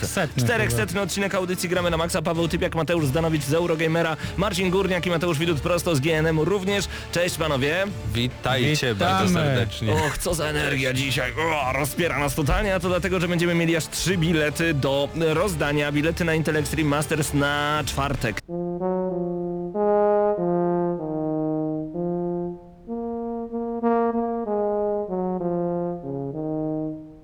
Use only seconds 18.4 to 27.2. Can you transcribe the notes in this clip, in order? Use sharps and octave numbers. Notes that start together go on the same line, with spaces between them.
F3
F#3
F3
G#3
F3
D#3
F3
A#3
A#3
A#3
A#3
G#3
F#3
F3
C#3
D#3